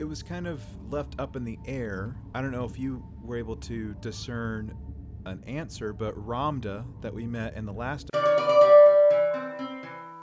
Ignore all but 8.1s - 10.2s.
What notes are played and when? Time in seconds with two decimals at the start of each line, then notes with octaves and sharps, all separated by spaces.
8.13 D#3 D5
8.25 C#5
8.38 B3 D5
8.49 D5
8.61 G3 D5
8.86 G3
9.10 E3
9.34 C4
9.59 C4
9.83 E3